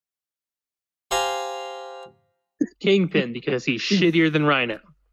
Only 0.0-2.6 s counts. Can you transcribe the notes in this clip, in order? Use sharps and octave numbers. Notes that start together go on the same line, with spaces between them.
G4 C5 F5 G#5 A#5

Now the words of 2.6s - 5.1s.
Kingpin because he's shittier than Rhino.